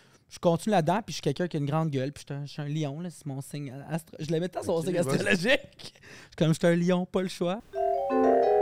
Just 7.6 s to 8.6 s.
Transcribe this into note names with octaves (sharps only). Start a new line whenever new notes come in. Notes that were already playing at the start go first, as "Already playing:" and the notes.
G4 E5 F5
C#5 G5
C4 F#4 A4 C5 G5
G4 A#4 D5 E5 F5
G#4 B4 D#5 F#5 G5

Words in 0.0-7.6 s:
je continue là-dedans, puis je suis quelqu'un qui a une grande gueule, puis je suis un- lion, là, c'est mon signe astro... Je le mets tant sur mon signe astrologique. Je suis comme, je suis un lion, pas le choix.